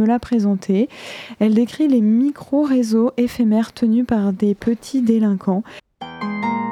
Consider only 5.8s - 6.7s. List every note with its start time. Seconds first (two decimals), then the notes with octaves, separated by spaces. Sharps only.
6.01 E2 G5
6.21 G#3 C6
6.42 A#2 A#5